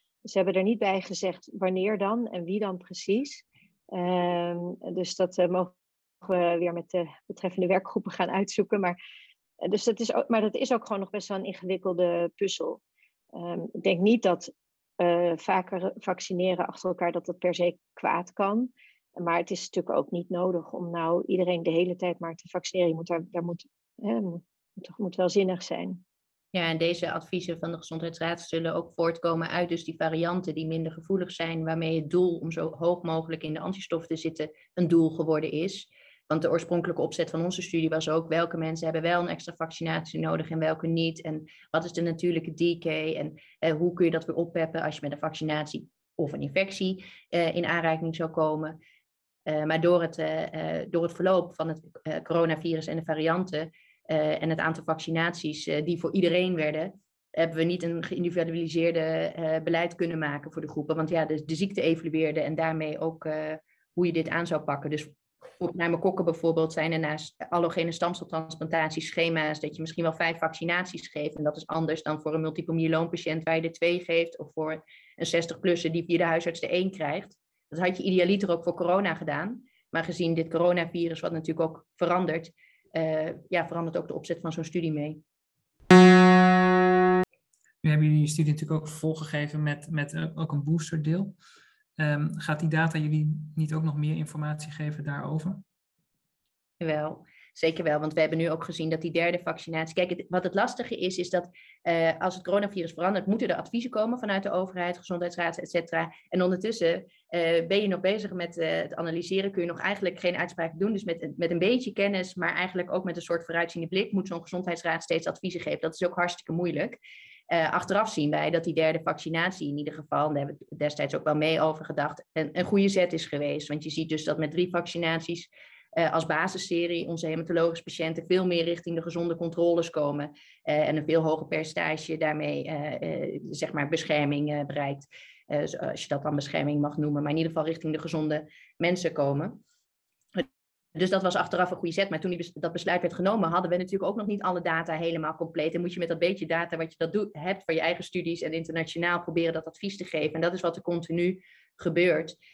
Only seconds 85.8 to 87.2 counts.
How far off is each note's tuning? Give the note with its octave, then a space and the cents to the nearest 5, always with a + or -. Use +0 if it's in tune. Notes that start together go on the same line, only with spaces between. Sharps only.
F#3 -25